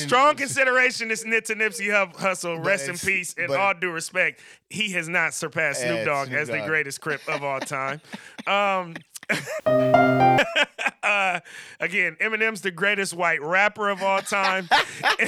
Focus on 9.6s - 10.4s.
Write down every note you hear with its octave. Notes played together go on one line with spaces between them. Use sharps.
C3 D#5
C3 F5
F3 G5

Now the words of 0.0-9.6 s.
Strong consideration is Nit to Nipsey Hu- Hussle. Rest in peace. In all due respect, he has not surpassed Snoop Dogg Snoop as the greatest Crip of all time. um,